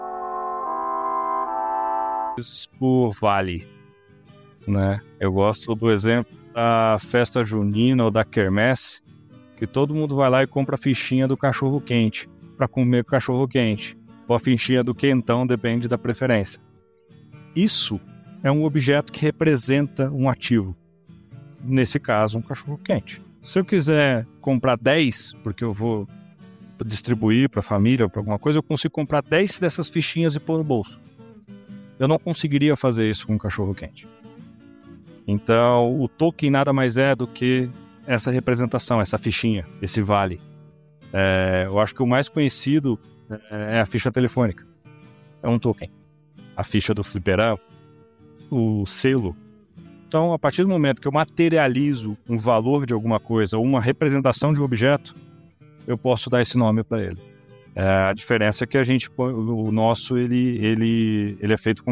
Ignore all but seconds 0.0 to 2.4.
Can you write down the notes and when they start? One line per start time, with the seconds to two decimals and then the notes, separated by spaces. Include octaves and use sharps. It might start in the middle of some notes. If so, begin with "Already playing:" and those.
Already playing: A3 C4 F#4
0.21 C6
0.62 B3 E4 G4
1.04 C6
1.45 C4 E4 G4 A5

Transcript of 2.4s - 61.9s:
por vale, né? Eu gosto do exemplo da festa junina ou da quermesse, que todo mundo vai lá e compra a fichinha do cachorro quente para comer cachorro quente. Ou a fichinha do quentão, depende da preferência. Isso é um objeto que representa um ativo. Nesse caso, um cachorro quente. Se eu quiser comprar 10, porque eu vou distribuir para a família ou para alguma coisa, eu consigo comprar 10 dessas fichinhas e pôr no bolso. Eu não conseguiria fazer isso com um cachorro quente. Então, o token nada mais é do que essa representação, essa fichinha, esse vale. É, eu acho que o mais conhecido é a ficha telefônica. É um token. A ficha do fliperama, o selo. Então, a partir do momento que eu materializo um valor de alguma coisa ou uma representação de um objeto, eu posso dar esse nome para ele. É, a diferença é que a gente, o nosso, ele, ele, ele é feito com